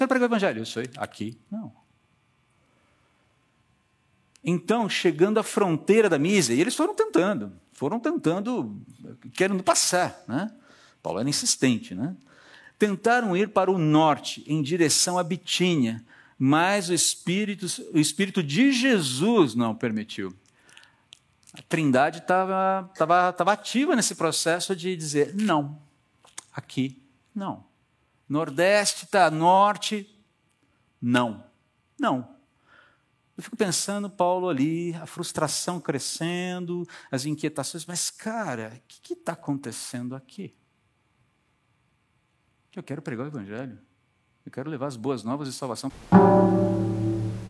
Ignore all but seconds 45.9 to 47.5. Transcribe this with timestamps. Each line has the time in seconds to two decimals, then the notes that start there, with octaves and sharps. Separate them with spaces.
46.12 A2 F#3 G3